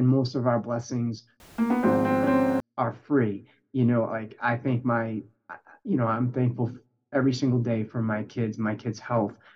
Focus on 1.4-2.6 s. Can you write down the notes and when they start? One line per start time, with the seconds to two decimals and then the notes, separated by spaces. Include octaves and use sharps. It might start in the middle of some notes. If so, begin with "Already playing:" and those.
1.58 A#3
1.70 B3
1.83 G#1 G#2 F3 C4
2.05 C4
2.23 C#4
2.27 C4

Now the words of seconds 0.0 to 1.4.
And most of our blessings